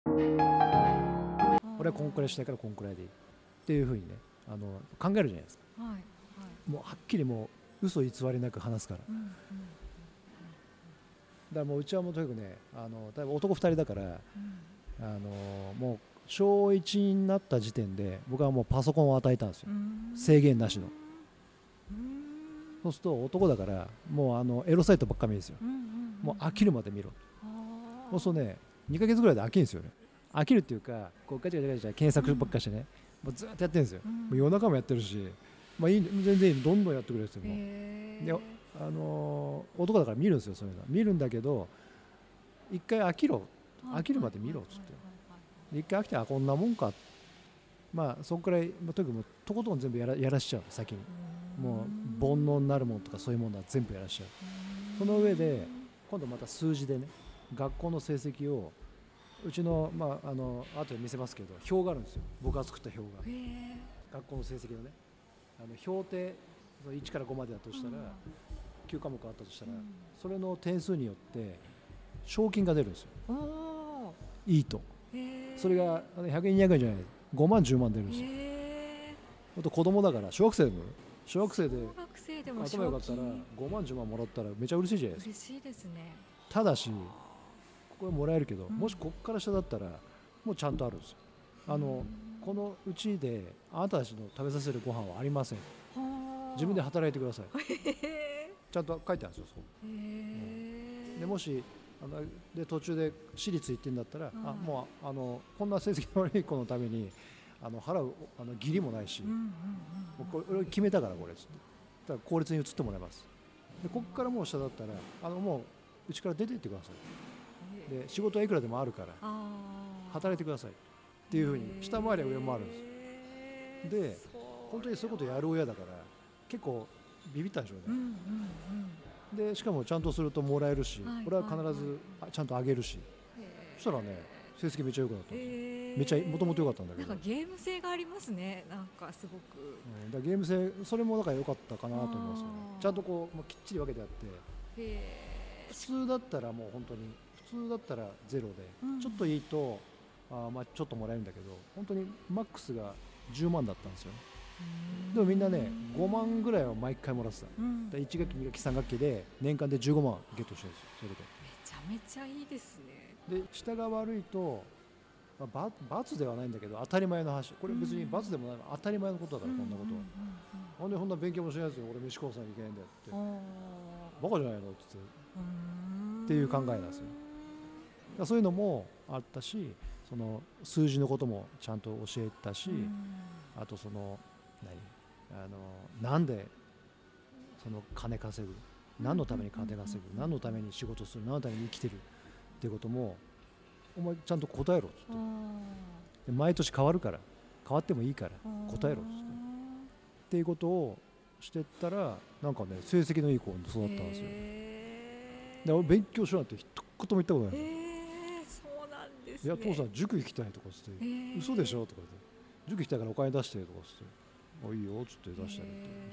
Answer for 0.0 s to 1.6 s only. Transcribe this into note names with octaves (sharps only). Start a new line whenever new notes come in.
D#2 D#3 A#3 C#4
G#5
G5
C#2 C#3 F3 G#3 G#5
D#3 G3 A#3 G#5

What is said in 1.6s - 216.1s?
俺はこんくらいしたいからこんくらいでいい。っていうふうにねあの考えるじゃないですか。はいはい。もうはっきりもう嘘偽りなく話すから。だかうんうん らもううちはもうとにかくねあの多分男2人だからうん あのもう小1になった時点で僕はもうパソコンを与えたんですよ。うん。制限なしの。うん。そうすると男だからもうあのエロサイトばっか見るんですよ。うんうんもう飽きるまで見ろ。そうするとね 2ヶ月ぐらいで飽きるんですよね。飽きるっていうかこうガチャガチャガチャ検索ばっかしてね、もうずっとやってるんですよ、うん。もう夜中もやってるし、まあ、いい全然いいどんどんやってくれるんですよもう。へー。であのー男だから見るんですよそういうの。見るんだけど一回飽きろ飽きるまで見ろっつって。一回飽きてあこんなもんか。まあそんくらい、まあ、とにかくとことん全部やらやらしちゃう先に。もう煩悩になるものとかそういうものは全部やらしちゃう。その上で今度また数字でね学校の成績をうちのまああの後で見せますけど表があるんですよ。僕が作った表が。学校の成績のね。あの評定 その1から5までだとしたら 9科目あったとしたら それの点数によって賞金が出るんですよいいと。それがあの100円200円じゃない。5万10万出るんですよ。へほんと子供だから小学生でも。小学生で小学生でも頭よかったら賞金。5万10万もらったらめちゃ嬉しいじゃないですか。嬉しいですね。ただしこれもらえるけど、うん。もしこっから下だったらもうちゃんとあるんですよ。あのこのうちであなたたちの食べさせるご飯はありません。はあ自分で働いてください。へちゃんと書いてあるんですよえへえでもしで途中で私立行ってんだったら、うん。あもうあのこんな成績の悪い子のためにあの払うあの義理もないし、これ俺決めたからこれっつって。だから公立に移ってもらいます。でここからもう下だったらあのもううちから出て行ってください。で仕事はいくらでもあるから働いてください。っていうふうに下回りは上もあるんです。で本当にそういうことやる親だから結構ビビったんでしょうね、うんうんうんでしかもちゃんとするともらえるし、はいこれは必はいずあちゃんとあげるし、そしたらね成績めっちゃ良くなったんめっちゃもともと良かったんだけど、なんかゲーム性がありますね。なんかすごく。うん、だゲーム性それもだから良かったかなと思いますよね。ちゃんとこうもうきっちり分けてあって。へ普通だったらもう本当に普通だったらゼロで、うん。ちょっといいとあーまあちょっともらえるんだけど本当にマックスが 10万だったんですよえ でもみんなね5万ぐらいは毎回もらってた。うん。めで1学期2学期3学期で年間で15万ゲットしてるんですよそれで。ちゃめちゃいいですね。で下が悪いと、まあ、ば罰ではないんだけど当たり前の話。これ別に罰でもない当たり前のことだからこんなことは、なんでこんな勉強もしないやつに俺飯食わさなきゃいけないんだよって。バカじゃないの？って言って。っていう考えなんですよ。だそういうのもあったしその数字のこともちゃんと教えたし、あとその何？あのなんでその金稼ぐ？何のために金稼ぐ？何のために仕事する？何のために生きてる？っていうこともお前ちゃんと答えろっつって。で毎年変わるから。変わってもいいから。答えろっつって。っていうことをしてったらなんかね成績のいい子に育ったんですよ。へで俺勉強しろなんて一言も言ったことないへえそうなんですいねや父さん塾行きたいとかっつって。へー。嘘でしょ？とか言って。塾行きたいからお金出してとかっつってあいいよっつって出してあげてへー。